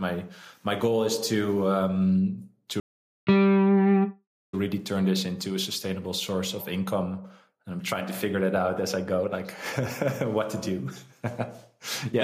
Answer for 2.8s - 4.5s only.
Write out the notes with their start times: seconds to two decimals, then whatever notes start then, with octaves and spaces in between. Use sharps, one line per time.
3.28 G3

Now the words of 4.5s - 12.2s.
really turn this into a sustainable source of income. And I'm trying to figure that out as I go, like what to do. yeah.